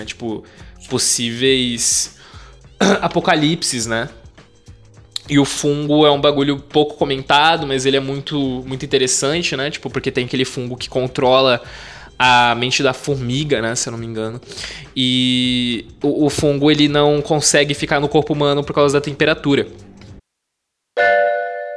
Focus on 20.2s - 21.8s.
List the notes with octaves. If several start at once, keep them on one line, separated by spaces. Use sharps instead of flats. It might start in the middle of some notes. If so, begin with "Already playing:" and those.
B4 D5 F5 F#6 A6